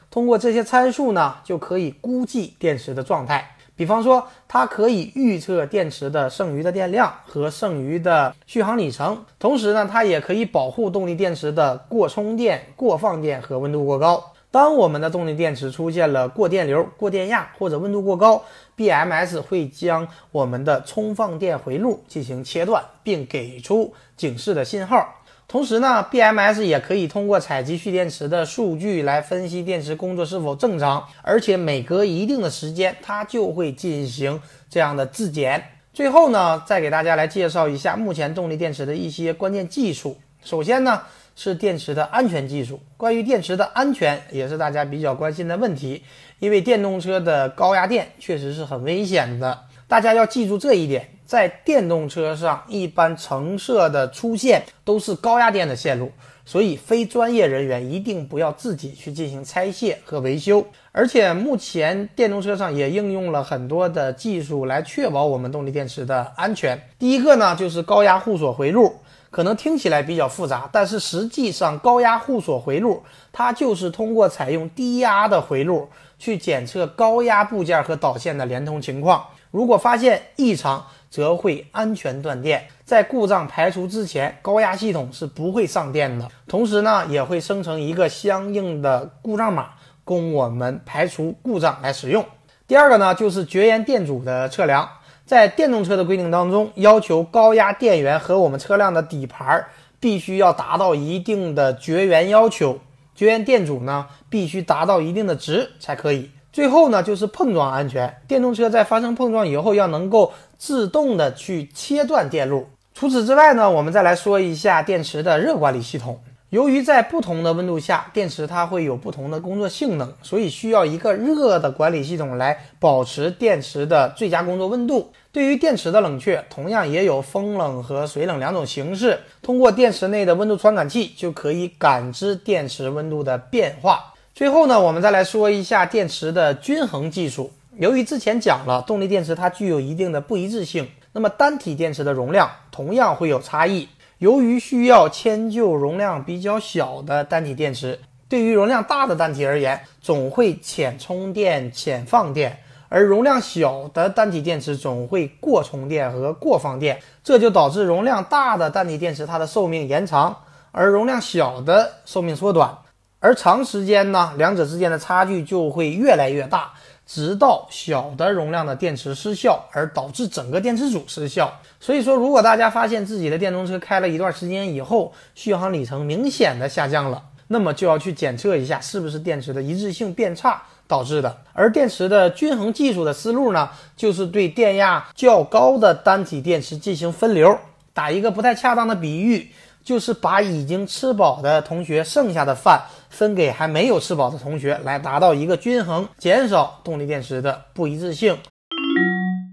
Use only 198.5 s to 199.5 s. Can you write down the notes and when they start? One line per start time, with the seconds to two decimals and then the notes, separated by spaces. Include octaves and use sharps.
198.71 E4
198.78 C#4
198.84 E4
198.90 F4
198.96 F#3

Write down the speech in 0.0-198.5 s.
通过这些参数呢，就可以估计电池的状态。比方说，它可以预测电池的剩余的电量和剩余的续航里程。同时呢，它也可以保护动力电池的过充电、过放电和温度过高。当我们的动力电池出现了过电流、过电压或者温度过高，BMS 会将我们的充放电回路进行切断，并给出警示的信号。同时呢，BMS 也可以通过采集蓄电池的数据来分析电池工作是否正常，而且每隔一定的时间，它就会进行这样的自检。最后呢，再给大家来介绍一下目前动力电池的一些关键技术。首先呢，是电池的安全技术。关于电池的安全，也是大家比较关心的问题，因为电动车的高压电确实是很危险的。大家要记住这一点。在电动车上一般橙色的出现都是高压电的线路，所以非专业人员一定不要自己去进行拆卸和维修。而且目前电动车上也应用了很多的技术来确保我们动力电池的安全。第一个呢，就是高压互锁回路。可能听起来比较复杂，但是实际上高压互锁回路，它就是通过采用低压的回路去检测高压部件和导线的连通情况。如果发现异常，则会安全断电。在故障排除之前，高压系统是不会上电的。同时呢，也会生成一个相应的故障码，供我们排除故障来使用。第二个呢，就是绝缘电阻的测量。在电动车的规定当中，要求高压电源和我们车辆的底盘必须要达到一定的绝缘要求，绝缘电阻呢必须达到一定的值才可以。最后呢就是碰撞安全，电动车在发生碰撞以后要能够自动的去切断电路。除此之外呢，我们再来说一下电池的热管理系统。由于在不同的温度下，电池它会有不同的工作性能，所以需要一个热的管理系统来保持电池的最佳工作温度。对于电池的冷却，同样也有风冷和水冷两种形式。通过电池内的温度传感器就可以感知电池温度的变化。最后呢，我们再来说一下电池的均衡技术。由于之前讲了，动力电池它具有一定的不一致性，那么单体电池的容量同样会有差异。由于需要迁就容量比较小的单体电池，对于容量大的单体而言，总会浅充电、浅放电；而容量小的单体电池总会过充电和过放电，这就导致容量大的单体电池它的寿命延长，而容量小的寿命缩短。而长时间呢，两者之间的差距就会越来越大。直到小的容量的电池失效，而导致整个电池组失效。所以说，如果大家发现自己的电动车开了一段时间以后，续航里程明显的下降了，那么就要去检测一下是不是电池的一致性变差导致的。而电池的均衡技术的思路呢，就是对电压较高的单体电池进行分流。打一个不太恰当的比喻。就是把已经吃饱的同学剩下的饭分给还没有吃饱的同学，来达到一个均衡，减少动力电池的不一致性。